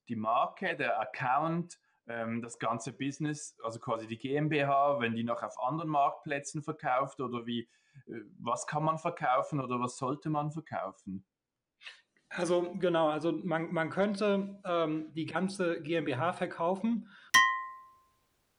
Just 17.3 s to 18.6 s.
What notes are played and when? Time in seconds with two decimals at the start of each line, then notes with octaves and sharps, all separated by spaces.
17.34 C6 A#6 B6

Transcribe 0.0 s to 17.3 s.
Die Marke, der Account, ähm, das ganze Business, also quasi die GmbH, wenn die noch auf anderen Marktplätzen verkauft oder wie, äh, was kann man verkaufen oder was sollte man verkaufen? Also genau, also man, man könnte ähm, die ganze GmbH verkaufen.